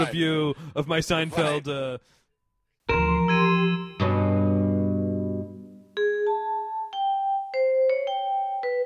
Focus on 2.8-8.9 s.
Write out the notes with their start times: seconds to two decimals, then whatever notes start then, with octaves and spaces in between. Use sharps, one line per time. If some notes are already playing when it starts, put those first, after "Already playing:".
2.89 D2 E3 F3 A#4 C6 E7
3.28 G4 C6 E6 G#6 D#7
4.00 G2 B2 C#4
5.97 G#4
6.27 A5
6.93 G5
7.54 C5
7.90 C#5
8.07 G5
8.63 B4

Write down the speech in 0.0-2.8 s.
review of my Seinfeld. Fine. Uh,